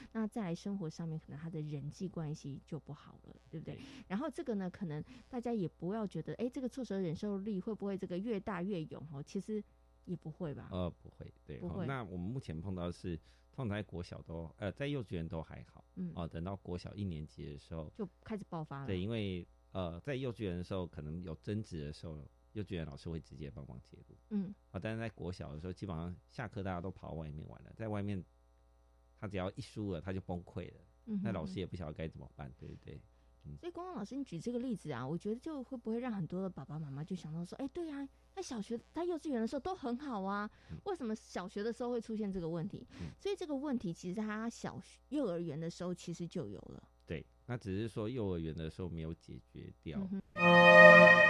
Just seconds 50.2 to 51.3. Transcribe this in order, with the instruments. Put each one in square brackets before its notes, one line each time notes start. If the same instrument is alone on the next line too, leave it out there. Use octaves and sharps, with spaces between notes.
[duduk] F3 [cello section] D#5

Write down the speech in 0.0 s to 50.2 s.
那再来生活上面，可能他的人际关系就不好了，对不对？然后这个呢，可能大家也不要觉得，哎，这个挫折忍受力会不会这个越大越勇？哦，其实也不会吧？呃，不会，对，不会。那我们目前碰到的是。放在国小都呃，在幼稚园都还好，嗯，哦，等到国小一年级的时候就开始爆发了。对，因为呃，在幼稚园的时候可能有争执的时候，幼稚园老师会直接帮忙介入，嗯，啊，但是在国小的时候，基本上下课大家都跑外面玩了，在外面他只要一输了他就崩溃了，嗯，那老师也不晓得该怎么办，对不对？所以，光光老师，你举这个例子啊，我觉得就会不会让很多的爸爸妈妈就想到说，哎，对呀，在小学、在幼稚园的时候都很好啊，为什么小学的时候会出现这个问题？所以这个问题其实他小学、幼儿园的时候其实就有了。对，那只是说幼儿园的时候没有解决掉